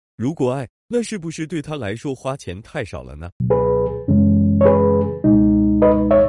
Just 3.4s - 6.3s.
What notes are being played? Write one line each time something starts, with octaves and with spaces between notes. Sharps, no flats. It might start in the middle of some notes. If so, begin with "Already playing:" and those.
Already playing: C#2 B2 F#3
G#4 B4
F#2 C#3 E3 G#3 C#4
C#5
G#4 B4
C#2 B2 G#3 D#4
B4 D#5
C#5 E5